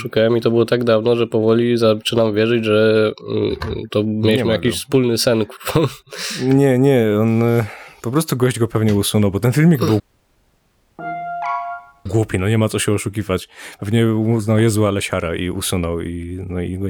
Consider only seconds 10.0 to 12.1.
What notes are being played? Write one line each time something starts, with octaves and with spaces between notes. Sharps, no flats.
E3 F5
G#5 B5 C#6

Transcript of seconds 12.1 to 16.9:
głupi, no nie ma co się oszukiwać. Pewnie uznał Jezu, ale siara i usunął i, no i go